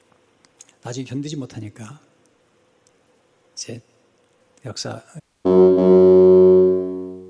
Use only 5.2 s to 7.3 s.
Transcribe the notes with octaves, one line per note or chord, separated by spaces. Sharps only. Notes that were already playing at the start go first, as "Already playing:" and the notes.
F#2
F#2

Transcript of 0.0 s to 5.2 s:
나중에 견디지 못하니까 제 역사